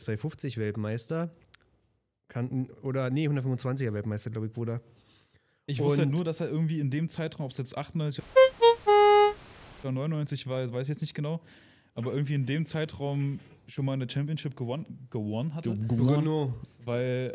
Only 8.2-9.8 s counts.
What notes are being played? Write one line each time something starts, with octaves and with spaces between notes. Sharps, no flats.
C5
A#4
G#4